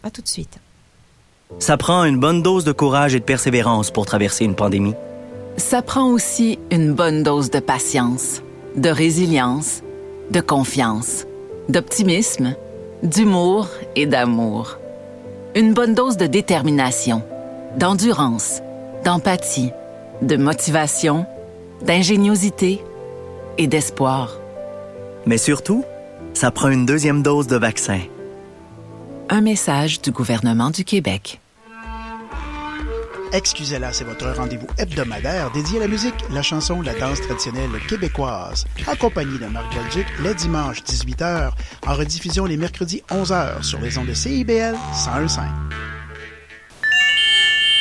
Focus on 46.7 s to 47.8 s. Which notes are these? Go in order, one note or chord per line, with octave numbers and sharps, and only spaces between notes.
A6
F7
C#7
F#7
G7